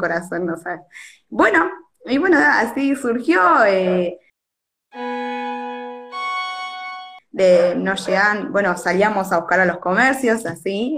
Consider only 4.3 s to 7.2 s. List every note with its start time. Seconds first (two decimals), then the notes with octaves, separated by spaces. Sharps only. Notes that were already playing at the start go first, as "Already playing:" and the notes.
4.94 B3 G#5
6.12 F#5 C#6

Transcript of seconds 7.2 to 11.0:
de nos llegan, bueno, salíamos a buscar a los comercios, así,